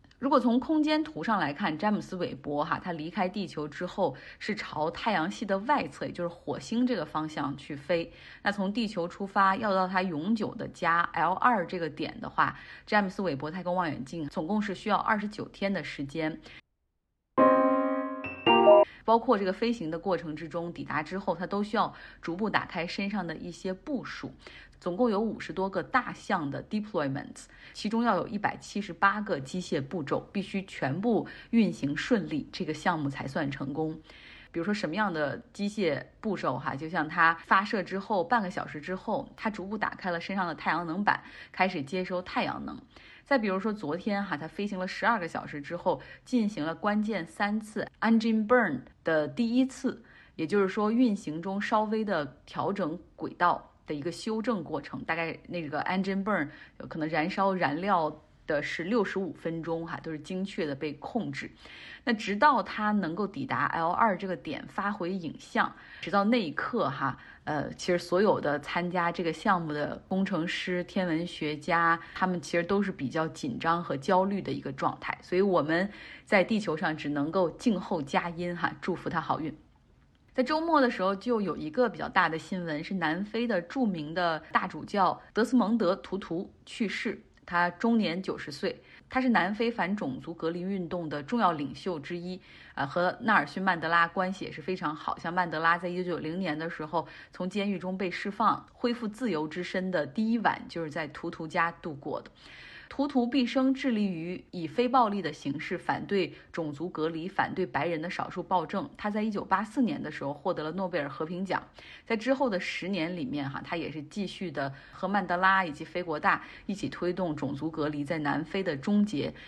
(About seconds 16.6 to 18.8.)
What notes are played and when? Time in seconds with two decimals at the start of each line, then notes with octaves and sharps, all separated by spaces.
17.38 C4 C#4 D#5 C6
18.24 E7
18.46 A#3 F4 G4 A#5 F7
18.66 D#5 A5 B5